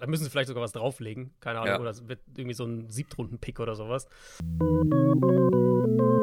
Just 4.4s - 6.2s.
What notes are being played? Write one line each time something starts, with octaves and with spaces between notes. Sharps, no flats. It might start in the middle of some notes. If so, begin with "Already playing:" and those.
Already playing: E2
D#3 B4
C3 C#5
F#3 C5
C#5
C5
B2 B4
A3
C5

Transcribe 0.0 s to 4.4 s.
Müssen sie vielleicht sogar was drauflegen. Keine Ahnung. Ja. Oder es wird irgendwie so ein Siebtrunden-Pick oder sowas.